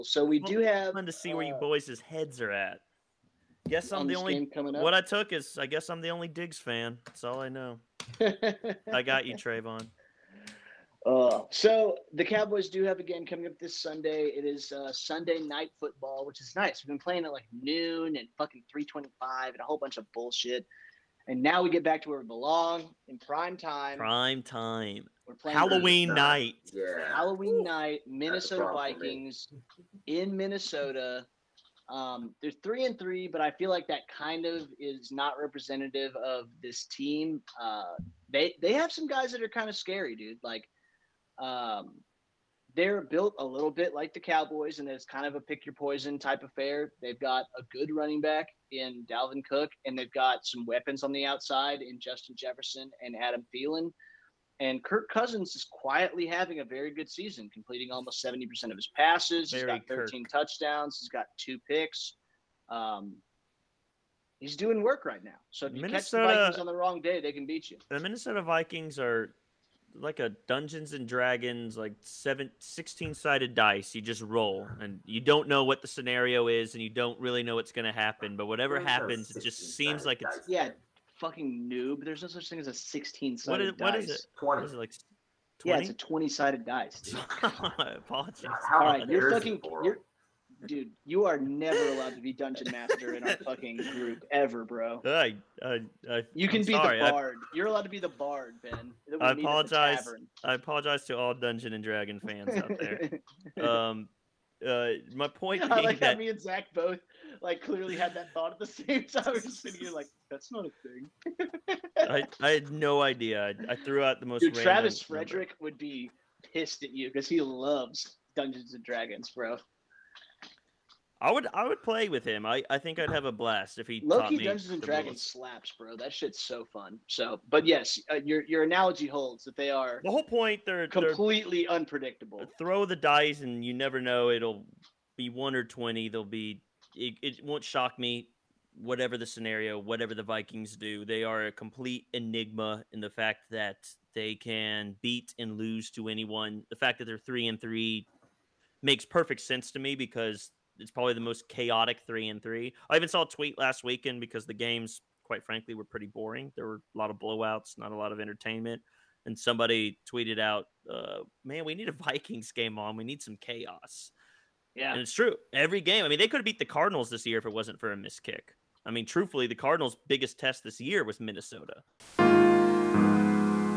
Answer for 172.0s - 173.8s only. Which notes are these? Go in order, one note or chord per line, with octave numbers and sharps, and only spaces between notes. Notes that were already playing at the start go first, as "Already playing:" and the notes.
G#2 D#3 A#3 F4
G#2 F3 G#3 B3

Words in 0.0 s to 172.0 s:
So we do have Fun to see where you uh, boys' heads are at. Guess I'm on the only. game coming up. What I took is, I guess I'm the only Diggs fan. That's all I know. I got you, Trevon. Uh, so the Cowboys do have a game coming up this Sunday. It is uh, Sunday night football, which is nice. We've been playing at like noon and fucking three twenty-five and a whole bunch of bullshit. And now we get back to where we belong in prime time. Prime time, We're playing Halloween Nah. night. Yeah. Halloween night, Minnesota problem for me. Vikings in Minnesota. Um, they're three and three, but I feel like that kind of is not representative of this team. Uh, they they have some guys that are kind of scary, dude. Like, um, they're built a little bit like the Cowboys, and it's kind of a pick your poison type affair. They've got a good running back in Dalvin Cook, and they've got some weapons on the outside in Justin Jefferson and Adam Thielen. And Kirk Cousins is quietly having a very good season, completing almost 70% of his passes. He's got 13 touchdowns. He's got two picks. Um, he's doing work right now. So if you catch the Vikings on the wrong day, they can beat you. The Minnesota Vikings are like a Dungeons and Dragons, like seven, 16 sided dice. You just roll, and you don't know what the scenario is, and you don't really know what's going to happen. But whatever happens, it just seems like it's. Yeah, fucking noob. There's no such thing as a 16 what sided is what is dice. it? What 20. is it like? Yeah, it's a 20 sided dice. Dude. I apologize. How All right, you're fucking, for you're, dude. You are never allowed to be dungeon master in our fucking group ever, bro. I, I, I, You can I'm be sorry. the I- bard. You're allowed to be the bard, Ben. I meet at the apologize. I apologize to all Dungeon and Dragon fans out there. um, uh, my point I being like that me and Zach both like clearly had that thought at the same time. We're just sitting here like, that's not a thing. I, I had no idea. I, I threw out the most. Dude, Travis number. Frederick would be pissed at you because he loves Dungeons and Dragons, bro. I would I would play with him. I, I think I'd have a blast if he taught Loki me Dungeons and Dragons rules. slaps, bro. That shit's so fun. So, but yes, uh, your your analogy holds that they are The whole point they're, they're completely unpredictable. throw the dice and you never know it'll be one or twenty. They'll be it, it won't shock me. Whatever the scenario, whatever the Vikings do, they are a complete enigma in the fact that they can beat and lose to anyone. The fact that they're three and three makes perfect sense to me because it's probably the most chaotic three and three. I even saw a tweet last weekend because the games, quite frankly, were pretty boring. There were a lot of blowouts, not a lot of entertainment. And somebody tweeted out, uh, "Man, we need a Vikings game on. We need some chaos." Yeah. And it's true. Every game. I mean, they could have beat the Cardinals this year if it wasn't for a missed kick. I mean, truthfully, the Cardinals' biggest test this year was Minnesota.